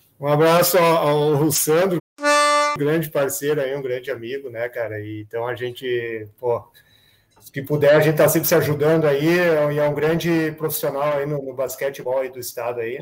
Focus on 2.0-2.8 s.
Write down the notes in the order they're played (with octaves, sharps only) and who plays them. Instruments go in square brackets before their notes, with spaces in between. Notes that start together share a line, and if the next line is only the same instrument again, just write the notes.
[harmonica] D4